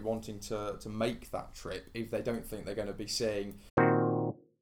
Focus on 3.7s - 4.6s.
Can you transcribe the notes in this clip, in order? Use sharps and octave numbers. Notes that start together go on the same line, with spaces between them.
A#2 D#3 C4 F#4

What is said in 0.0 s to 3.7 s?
wanting to, to make that trip if they don't think they're going to be seeing